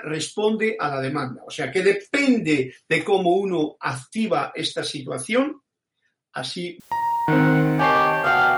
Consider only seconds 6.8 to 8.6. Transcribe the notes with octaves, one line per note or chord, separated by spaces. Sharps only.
A#5
D#3 C4 F#5
D#3 G4 C#5 F#5 G#5 A5 C7
B3 F#4 F5 G5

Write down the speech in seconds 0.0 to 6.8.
responde a la demanda, o sea que depende de cómo uno activa esta situación, así